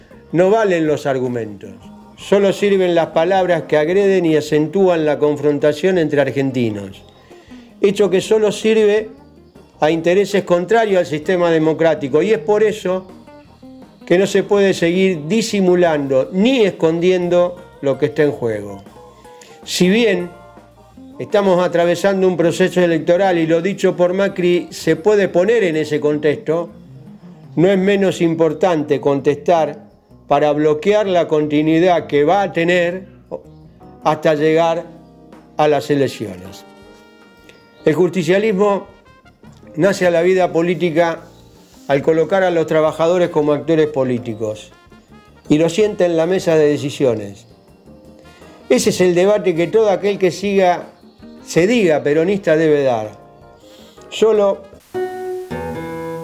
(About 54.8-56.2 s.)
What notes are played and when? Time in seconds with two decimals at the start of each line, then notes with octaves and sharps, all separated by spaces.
54.94 F#4
55.51 E2
55.75 E3